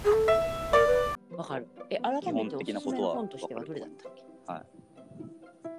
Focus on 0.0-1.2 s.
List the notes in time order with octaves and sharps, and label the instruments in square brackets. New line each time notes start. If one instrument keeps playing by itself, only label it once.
[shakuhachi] G#4
A4
[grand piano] E5
[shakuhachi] A#4 [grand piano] D5
[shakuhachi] B4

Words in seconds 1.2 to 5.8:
わかる。え、改めてお基本的なすすことはめの本としてはどれだったっけ？あ、